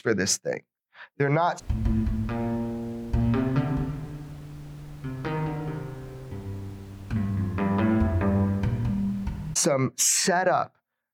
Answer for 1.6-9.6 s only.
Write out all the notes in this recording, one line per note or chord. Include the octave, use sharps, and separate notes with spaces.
A2
A2
A2
A#2
A#2
C3
D3
D3
C3
D#3
D3
C3
G2
A2
G2
F2
G2
A2
F2
G2
A#2
G3
D#3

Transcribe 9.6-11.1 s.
some setup.